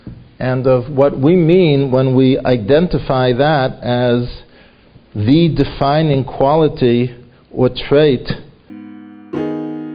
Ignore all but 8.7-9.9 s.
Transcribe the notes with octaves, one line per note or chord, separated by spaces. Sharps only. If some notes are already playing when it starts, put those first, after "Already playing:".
Already playing: G#2 B3
D#3 B3 D#4 G#4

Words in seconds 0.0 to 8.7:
and of what we mean when we identify that as the defining quality or trait